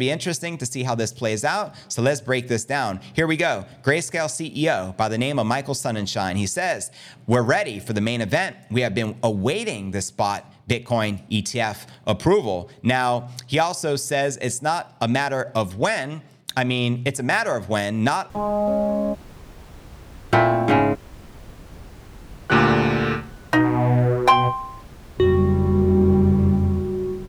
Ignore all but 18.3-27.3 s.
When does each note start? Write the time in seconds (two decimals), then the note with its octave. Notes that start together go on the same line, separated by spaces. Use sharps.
18.35 G#3
18.67 C#4
20.33 A#2 A3 C4 E4
20.68 G#2 C#3 G#3
22.50 D2 A#2 D3 A3 G4 F#6
23.53 B2 D#4
24.28 G5 C6
25.20 F#1 F2 G3 F#4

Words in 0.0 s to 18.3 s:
be interesting to see how this plays out. So let's break this down. Here we go. Grayscale CEO by the name of Michael Sonnenschein. He says, We're ready for the main event. We have been awaiting the spot Bitcoin ETF approval. Now, he also says it's not a matter of when, I mean, it's a matter of when, not